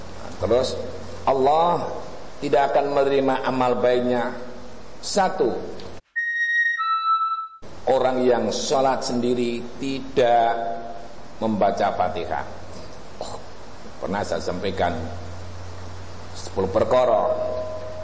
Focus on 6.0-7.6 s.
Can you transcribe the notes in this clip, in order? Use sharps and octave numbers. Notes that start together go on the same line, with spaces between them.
A#6
E6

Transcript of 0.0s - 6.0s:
Terus Allah tidak akan menerima amal baiknya. Satu